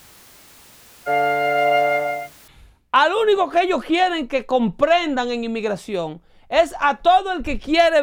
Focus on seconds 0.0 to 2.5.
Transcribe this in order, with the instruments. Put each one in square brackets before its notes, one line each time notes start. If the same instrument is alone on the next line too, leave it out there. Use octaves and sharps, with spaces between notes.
[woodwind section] D3 F5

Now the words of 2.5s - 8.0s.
Al único que ellos quieren que comprendan en inmigración es a todo el que quiere